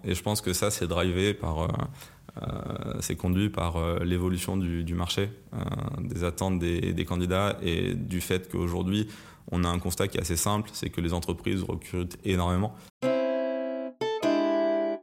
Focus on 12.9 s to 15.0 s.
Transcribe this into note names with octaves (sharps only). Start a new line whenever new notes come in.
C4 C#4 E4
A4
G#3 D4 E4 G4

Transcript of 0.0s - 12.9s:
Et je pense que ça c'est drivé par, euh, euh, c'est conduit par euh, l'évolution du, du, marché, euh, des attentes des, des, candidats et du fait qu'aujourd'hui on a un constat qui est assez simple, c'est que les entreprises recrutent énormément.